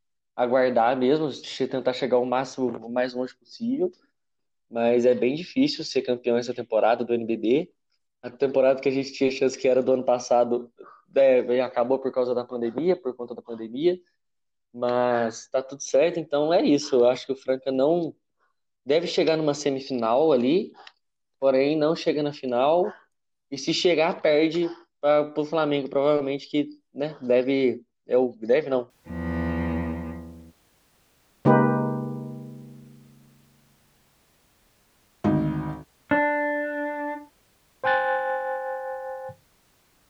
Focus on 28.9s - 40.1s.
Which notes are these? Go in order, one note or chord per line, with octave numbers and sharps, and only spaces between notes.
E2 F3
C#3 G#3 A#3 D#4 G4 B4
G#1 D2 D#4
D4
C5 G5 G#5 F#6 A6